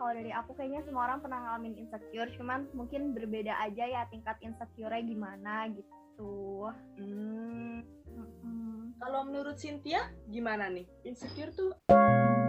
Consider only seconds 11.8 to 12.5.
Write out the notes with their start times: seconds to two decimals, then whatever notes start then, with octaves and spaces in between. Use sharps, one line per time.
11.89 G#3 C#5 F5
12.08 B2
12.24 A#3